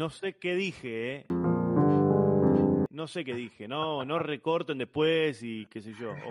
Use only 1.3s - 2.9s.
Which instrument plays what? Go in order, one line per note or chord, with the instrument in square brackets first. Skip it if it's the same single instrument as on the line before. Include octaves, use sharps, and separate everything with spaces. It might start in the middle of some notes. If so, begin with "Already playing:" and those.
Already playing: [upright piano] F2 F3 G#3
[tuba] A#2 [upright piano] F3
[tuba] G2 [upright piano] D3
[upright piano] G#3
F2